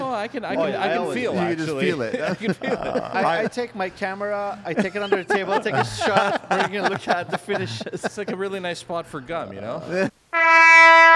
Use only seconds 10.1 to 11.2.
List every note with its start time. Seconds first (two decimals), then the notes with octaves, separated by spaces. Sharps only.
10.34 E4